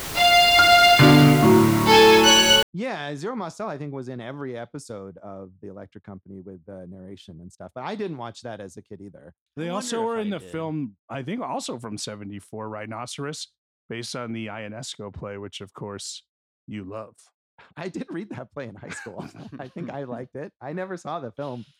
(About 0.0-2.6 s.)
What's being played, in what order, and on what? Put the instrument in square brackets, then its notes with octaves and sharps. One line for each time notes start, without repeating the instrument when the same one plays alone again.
[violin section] F5
[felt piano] F6
B2 D3
A2 F#3
[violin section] A4 G#5
C#5 F#6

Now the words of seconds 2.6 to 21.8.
Yeah, Zero Mostel, I think, was in every episode of The Electric Company with uh, narration and stuff. But I didn't watch that as a kid either. They also were in I the did. film, I think, also from '74, Rhinoceros, based on the Ionesco play, which of course you love. I did read that play in high school. I think I liked it. I never saw the film.